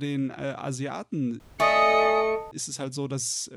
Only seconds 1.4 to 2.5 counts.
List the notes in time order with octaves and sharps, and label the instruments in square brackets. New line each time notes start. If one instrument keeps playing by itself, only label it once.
[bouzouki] A3 [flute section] D5 G#5 D#6 [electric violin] D#5 C#7